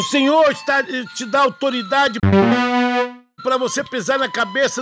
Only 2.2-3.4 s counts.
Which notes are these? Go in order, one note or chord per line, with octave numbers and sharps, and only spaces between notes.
G2
G3
A#2
B3